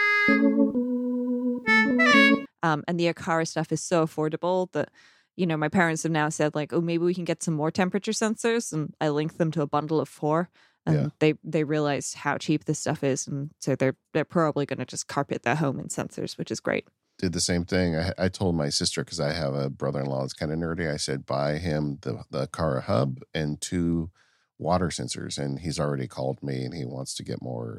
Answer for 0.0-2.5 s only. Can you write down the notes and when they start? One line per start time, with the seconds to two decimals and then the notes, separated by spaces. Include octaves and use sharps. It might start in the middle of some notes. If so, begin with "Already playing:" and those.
Already playing: G#4
0.28 A3 C#4
0.75 B3
1.67 A3 A4
1.85 C#4
1.90 B3
1.99 E5
2.06 D5
2.13 A3 C#4 C#5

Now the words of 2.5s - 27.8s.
Um, and the Aqara stuff is so affordable that you know my parents have now said like, oh, maybe we can get some more temperature sensors, and I linked them to a bundle of four. And Yeah. they they realized how cheap this stuff is, and so they're they're probably going to just carpet their home in sensors, which is great. did the same thing. I, I told my sister because I have a brother-in-law that's kind of nerdy. I said buy him the the Kara hub and two water sensors, and he's already called me and he wants to get more.